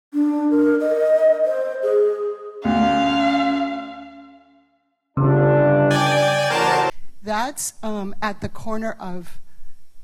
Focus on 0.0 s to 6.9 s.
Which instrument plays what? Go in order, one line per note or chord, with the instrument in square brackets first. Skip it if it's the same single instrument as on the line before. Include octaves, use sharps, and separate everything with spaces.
[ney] D4
A#4
D#5
C5
G#4
[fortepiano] D2 [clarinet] C#4 [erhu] F5
[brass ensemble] G1 D4 [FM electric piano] C#3
[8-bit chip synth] D5 G5 G#5
[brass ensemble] A1 F#3 [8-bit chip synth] A#4 C5 A5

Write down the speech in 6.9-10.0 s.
That's um, at the corner of